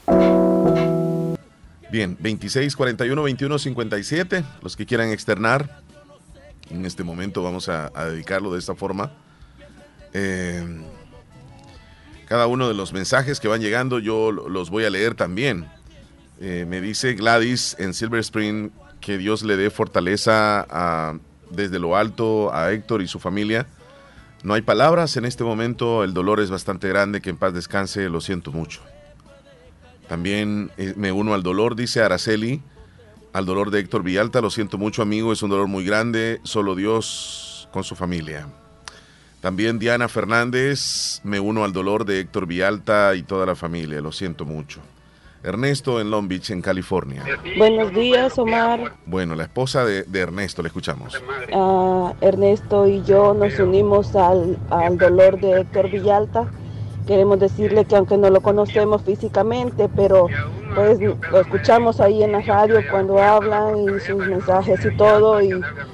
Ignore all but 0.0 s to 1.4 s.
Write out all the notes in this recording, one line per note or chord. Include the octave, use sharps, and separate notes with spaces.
F#3 B3 E4 C#5 E5
E3 B3 F#4 B4 E5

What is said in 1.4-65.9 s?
Bien, 26 41 21 57. Los que quieran externar en este momento vamos a, dedicarlo de esta forma. Eh, cada uno de los mensajes que van llegando yo los voy a leer también. Eh, me dice Gladys en Silver Spring que Dios le dé fortaleza desde lo alto a Héctor y su familia. No hay palabras en este momento, el dolor es bastante grande, que en paz descanse, lo siento mucho. También eh, me uno al dolor, dice Araceli al dolor de Héctor Villalta. Lo siento mucho, amigo, es un dolor muy grande. Solo Dios con su familia. También Diana Fernández, me uno al dolor de Héctor Villalta y toda la familia. Lo siento mucho. Ernesto en Long Beach, en California. Buenos días, Omar. Bueno, la esposa de, Ernesto, le escuchamos. Uh, Ernesto y yo nos unimos al, al dolor de Héctor Villalta Queremos decirle que aunque no lo conocemos físicamente, pero pues lo escuchamos ahí en la radio cuando hablan y sus mensajes y todo y